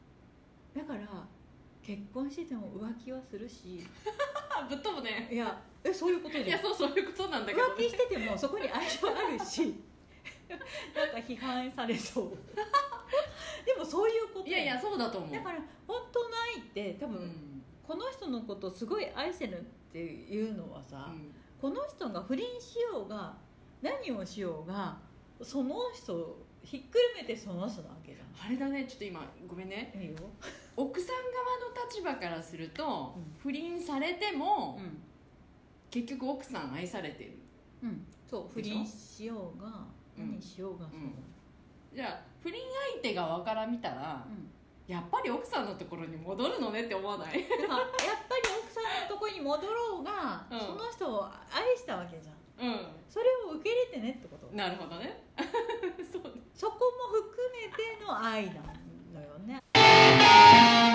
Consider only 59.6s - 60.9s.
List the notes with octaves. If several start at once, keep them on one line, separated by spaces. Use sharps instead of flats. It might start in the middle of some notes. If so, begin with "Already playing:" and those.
C3 A4
G#4 A#5
A#3